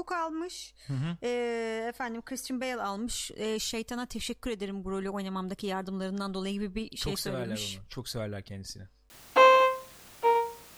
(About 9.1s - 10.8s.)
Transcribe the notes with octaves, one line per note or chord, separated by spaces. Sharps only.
C5
A#4